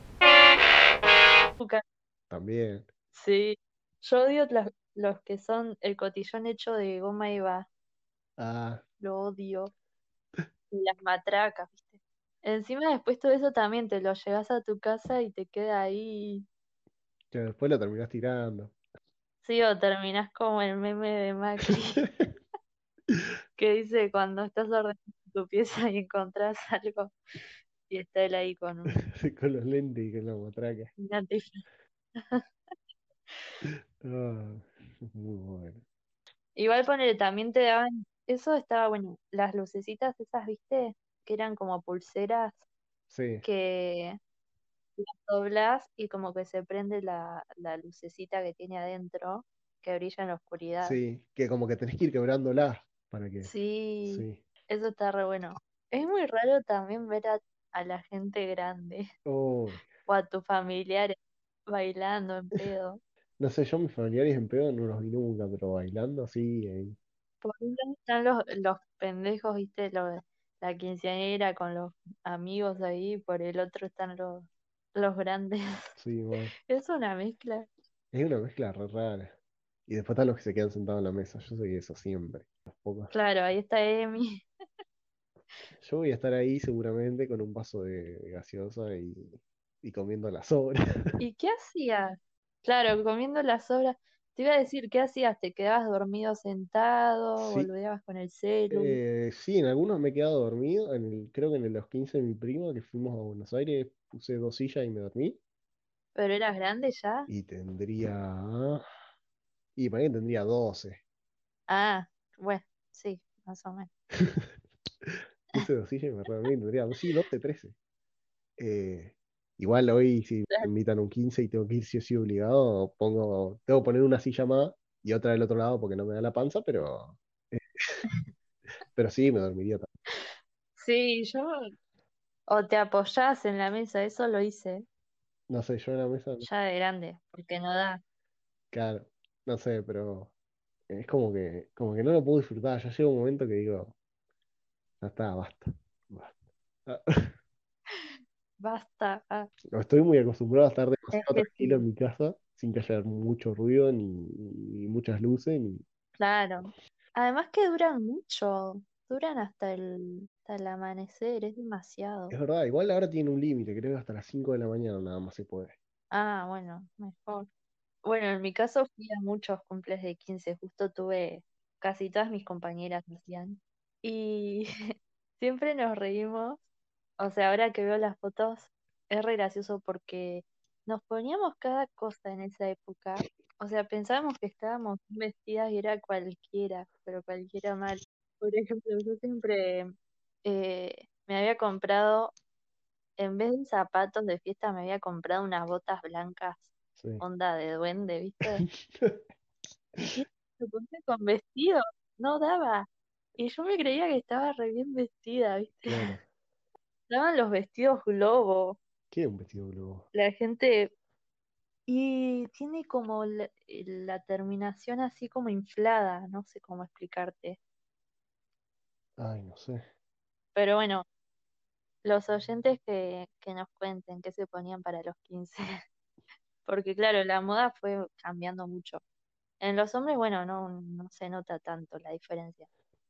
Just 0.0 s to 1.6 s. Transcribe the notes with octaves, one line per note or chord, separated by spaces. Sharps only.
C#4 D4 F4 D5
D2 G2
D#3 E3 G#3